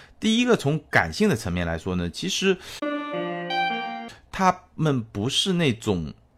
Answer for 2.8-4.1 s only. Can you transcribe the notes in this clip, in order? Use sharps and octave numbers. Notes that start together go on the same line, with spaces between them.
D4
F3
G5
A#3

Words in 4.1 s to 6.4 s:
他们不是那种